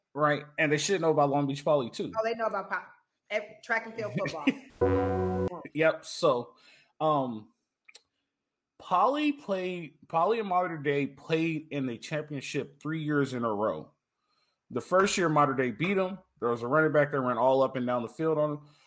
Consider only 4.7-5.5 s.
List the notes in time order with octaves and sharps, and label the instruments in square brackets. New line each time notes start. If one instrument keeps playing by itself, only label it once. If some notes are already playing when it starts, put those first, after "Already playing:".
[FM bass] F#2 [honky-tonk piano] F#4 B4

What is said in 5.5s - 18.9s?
yep. So, um, Poly played Poly and Modern Day played in the championship three years in a row. The first year, Modern Day beat them. There was a running back that ran all up and down the field on them.